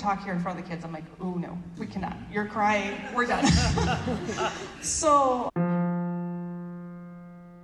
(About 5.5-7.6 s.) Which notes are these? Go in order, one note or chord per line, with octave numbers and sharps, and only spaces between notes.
F3